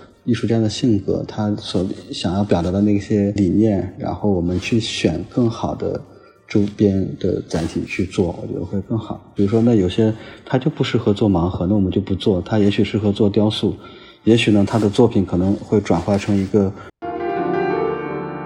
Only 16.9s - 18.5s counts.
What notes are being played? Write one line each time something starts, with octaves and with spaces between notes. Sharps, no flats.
D#2 F4
G4
F4
D3 F3 F#4
G4
D#2 A4
D3 F3